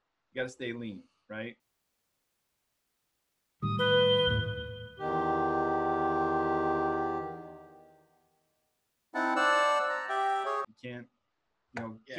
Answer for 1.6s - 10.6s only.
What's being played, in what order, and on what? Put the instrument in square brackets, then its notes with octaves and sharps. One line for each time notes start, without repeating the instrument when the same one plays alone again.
[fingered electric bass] A2 D#3 G3 [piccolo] D#6
[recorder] B4 [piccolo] G7
[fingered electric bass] D#2 A2
[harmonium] E2 D#3 G4
[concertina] C4 D#4 E4 F#5 A5
C5 D5 F#5 A5 E6
A#5
G4 E5 G5
G#4 C#5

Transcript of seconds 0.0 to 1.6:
you gotta stay lean, right?